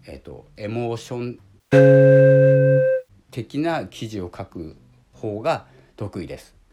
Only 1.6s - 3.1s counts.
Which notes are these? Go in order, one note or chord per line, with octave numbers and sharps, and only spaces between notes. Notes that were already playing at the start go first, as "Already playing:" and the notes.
C#3 C5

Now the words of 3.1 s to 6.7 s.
的な記事を書く方が得意です。